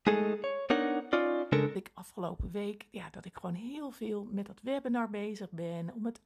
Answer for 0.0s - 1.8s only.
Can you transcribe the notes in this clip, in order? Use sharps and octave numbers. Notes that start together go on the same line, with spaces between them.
G#3 A3 D#4 G#4 A4
C#5
B3 D4 D#4 A#4 C#5 F#5
C#4 D#4 F4 D5
C#3 G#3 D4 A4 A#4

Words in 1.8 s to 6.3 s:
ik afgelopen week, ja, dat ik gewoon heel veel met dat webinar bezig ben, om het